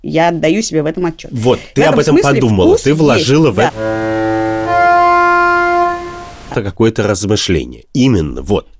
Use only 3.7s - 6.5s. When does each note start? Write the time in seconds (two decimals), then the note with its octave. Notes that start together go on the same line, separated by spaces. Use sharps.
3.71 A2
4.65 F4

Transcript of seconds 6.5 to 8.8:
это какое-то размышление. Именно, вот.